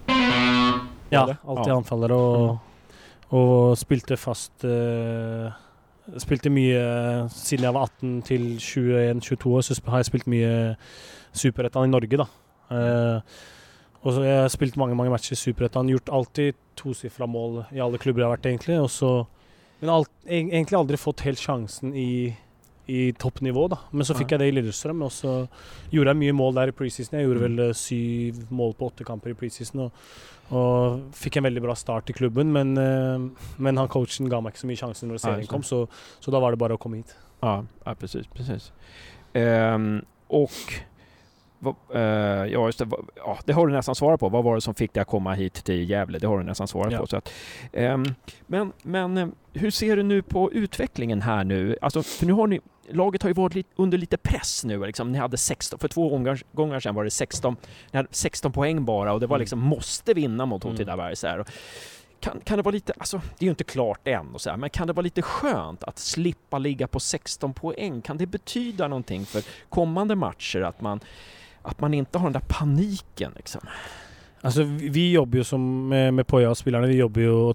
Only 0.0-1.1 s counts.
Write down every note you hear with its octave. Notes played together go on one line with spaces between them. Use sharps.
C4
B3
B2